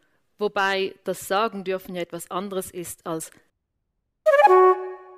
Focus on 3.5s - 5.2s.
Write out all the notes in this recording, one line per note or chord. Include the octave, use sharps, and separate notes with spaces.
D#5
C#5
D5
G#5
F#4